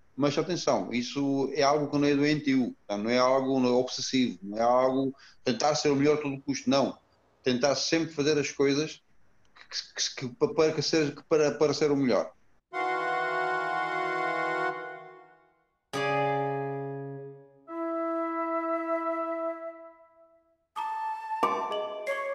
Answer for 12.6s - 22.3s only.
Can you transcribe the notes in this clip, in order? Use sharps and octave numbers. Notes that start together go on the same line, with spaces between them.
D#3 E3 F#4 F5 F#5 C6
C#3 G#4 D5
E4 E5
A5 A#5 D6 D#6
G#5 C6 D6
G#4 D#5 F#7
C#5 C#6 C7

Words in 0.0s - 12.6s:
mas atenção, isso é algo que não é doentio, não é algo obsessivo, não é algo tentar ser o melhor a todo custo, não. Tentar sempre fazer as coisas que, que, para, ser, para, para ser o melhor.